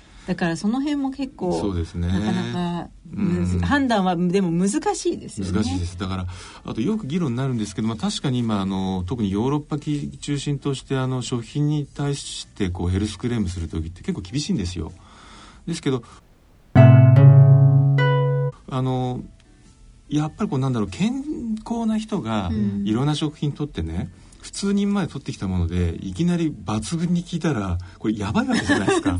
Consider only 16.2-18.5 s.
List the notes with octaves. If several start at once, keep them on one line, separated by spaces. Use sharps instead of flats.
A2 C3 E5 F#5
C#3
B4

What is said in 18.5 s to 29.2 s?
あのやっぱりこうなんだろう健康な人がいろんな食品とってね、うん普通に今まで取ってきたものでいきなり抜群に聞いたらこれやばいわけじゃないですか。